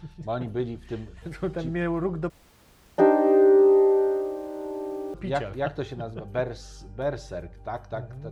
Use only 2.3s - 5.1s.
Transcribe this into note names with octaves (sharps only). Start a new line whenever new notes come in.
D4 D#4 G4 C5